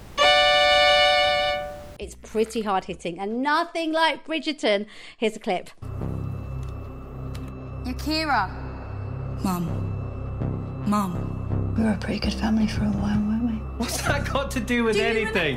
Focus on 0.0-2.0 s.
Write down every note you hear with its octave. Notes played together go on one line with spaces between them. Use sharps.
D5 F#5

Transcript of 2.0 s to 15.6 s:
It's pretty hard hitting and nothing like Bridgerton. Here's a clip. Yakira. Mum. Mum. We were a pretty good family for a while, weren't we? What's that got to do with Do anything?